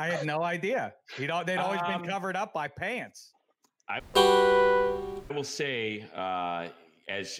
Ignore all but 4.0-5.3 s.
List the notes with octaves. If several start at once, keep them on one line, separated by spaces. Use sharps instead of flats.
G3 F#4 B4 G5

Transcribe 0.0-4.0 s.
I had no idea. You know, they'd always um, been covered up by pants. I